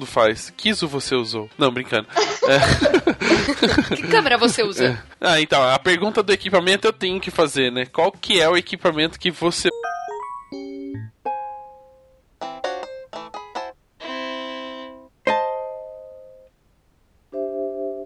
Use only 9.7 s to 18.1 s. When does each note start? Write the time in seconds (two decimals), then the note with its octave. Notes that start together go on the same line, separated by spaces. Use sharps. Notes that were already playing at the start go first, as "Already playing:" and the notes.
9.71 A#4
9.83 F5 F#5 D#6 G6
10.08 G#4 A#5
10.20 B5 C#6
10.52 C#4 G4
10.94 A2
11.25 C5 G#5
12.41 E3 C4
12.64 D4 F4 F#4 C5 C#5
12.83 C5
13.13 E3 A3
13.34 G#4 B5
13.55 E4 F#4 C5 G#5 A5
14.01 C4 E4
15.27 C5 D#5 A5
17.32 D4 G4 C5 E5